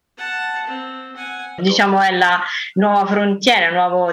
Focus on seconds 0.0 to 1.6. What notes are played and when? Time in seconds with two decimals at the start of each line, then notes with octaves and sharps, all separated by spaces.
0.18 F#5 A5
0.67 C4
1.17 F#5 G#5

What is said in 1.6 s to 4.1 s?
diciamo è la nuova frontiera, la nuova